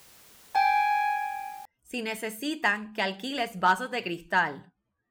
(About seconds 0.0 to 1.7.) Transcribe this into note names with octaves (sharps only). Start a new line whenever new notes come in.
G5 G#5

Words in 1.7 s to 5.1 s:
si necesitan que alquiles vasos de cristal